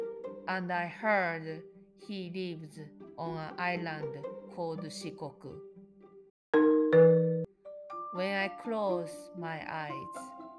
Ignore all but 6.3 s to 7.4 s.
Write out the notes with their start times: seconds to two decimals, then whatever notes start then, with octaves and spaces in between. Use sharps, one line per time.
6.54 D#4 A#4
6.93 E3 B4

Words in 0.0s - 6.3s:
and I heard he lives on an island called Shikoku.